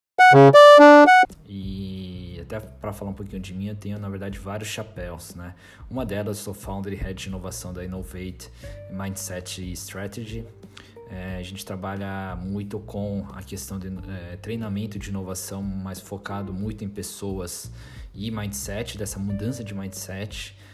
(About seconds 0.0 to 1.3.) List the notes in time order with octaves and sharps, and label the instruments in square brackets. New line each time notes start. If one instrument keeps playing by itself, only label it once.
[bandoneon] F#5
C#3
D5
D4
F#5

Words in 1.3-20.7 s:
e até para falar um pouquinho de mim, eu tenho na verdade vários chapéus, né? Uma delas sou founder e head de inovação da Innovate Mindset e Strategy. É, a gente trabalha muito com a questão de é, treinamento de inovação, mais focado muito em pessoas e mindset, dessa mudança de mindset.